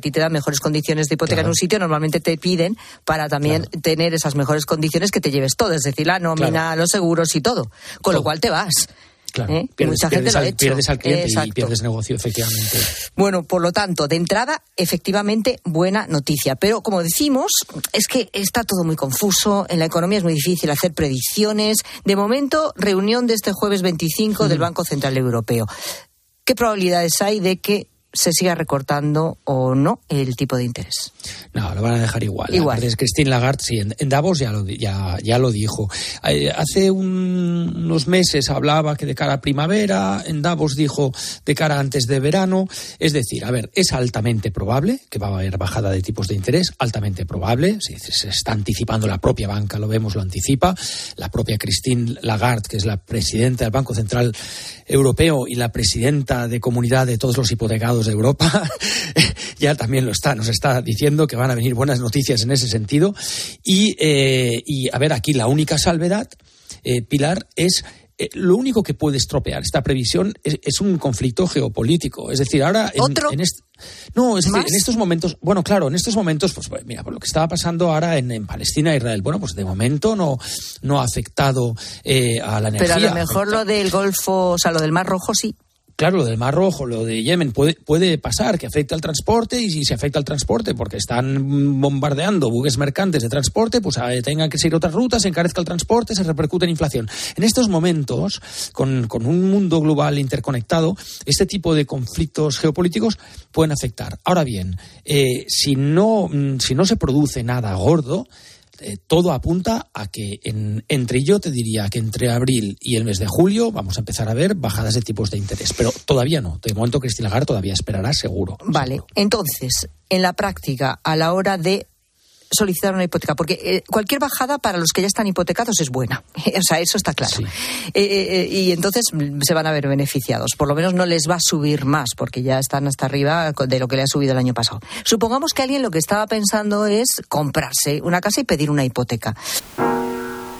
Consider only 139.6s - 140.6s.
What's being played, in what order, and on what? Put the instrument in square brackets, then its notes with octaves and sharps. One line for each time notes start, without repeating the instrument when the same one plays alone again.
[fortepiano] B2 E3 A#3 C6